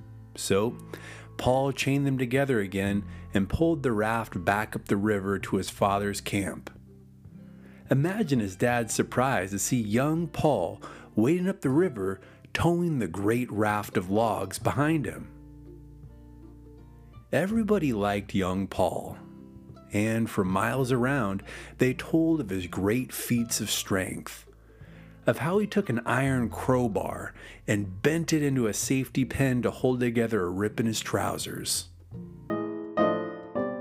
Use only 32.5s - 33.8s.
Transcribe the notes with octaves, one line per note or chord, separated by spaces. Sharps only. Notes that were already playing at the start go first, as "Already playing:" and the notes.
Already playing: A2 E3 G#3 D#5
A2 F3 A3 D4 D#5
B2 G3 C4 D5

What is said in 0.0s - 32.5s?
So, Paul chained them together again and pulled the raft back up the river to his father's camp. Imagine his dad's surprise to see young Paul wading up the river, towing the great raft of logs behind him. Everybody liked young Paul, and for miles around, they told of his great feats of strength of how he took an iron crowbar and bent it into a safety pin to hold together a rip in his trousers.